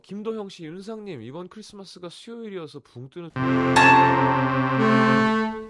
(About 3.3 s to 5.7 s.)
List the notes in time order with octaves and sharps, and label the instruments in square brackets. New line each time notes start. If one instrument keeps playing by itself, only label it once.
[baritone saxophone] F2 [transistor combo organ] C3
[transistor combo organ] C3 [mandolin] C#4 A5 A#5
[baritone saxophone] A3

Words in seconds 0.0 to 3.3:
김도형 씨, 윤상님, 이번 크리스마스가 수요일이어서 붕 뜨는